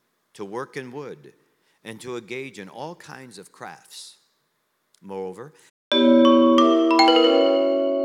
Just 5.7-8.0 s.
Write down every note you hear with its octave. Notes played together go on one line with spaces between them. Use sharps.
B3 E4 G4 C#5 D5
C#6
E4 A#4 E5 D6
B5
G5
B4
A#4
C#4 F#4 B4 C#5 E5